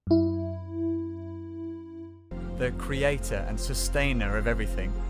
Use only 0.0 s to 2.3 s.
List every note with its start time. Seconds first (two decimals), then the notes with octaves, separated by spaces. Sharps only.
0.07 F#2 E4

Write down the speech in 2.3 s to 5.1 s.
the creator and sustainer of everything,